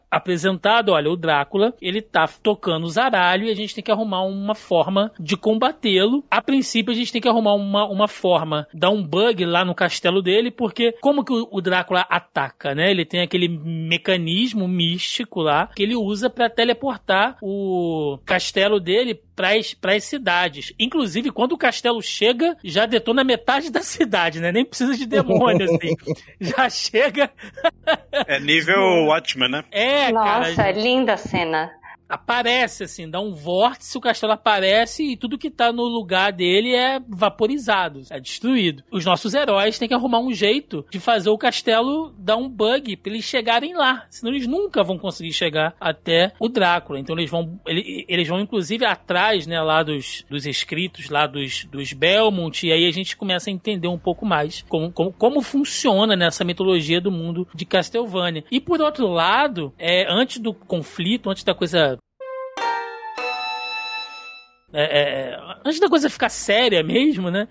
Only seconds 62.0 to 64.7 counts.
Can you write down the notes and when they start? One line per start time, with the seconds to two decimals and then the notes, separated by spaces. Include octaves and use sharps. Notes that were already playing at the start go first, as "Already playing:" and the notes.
62.20 C5
62.57 G4 A#4 A5
63.18 B3 E6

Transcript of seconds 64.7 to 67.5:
É, é, antes da coisa ficar séria mesmo, né?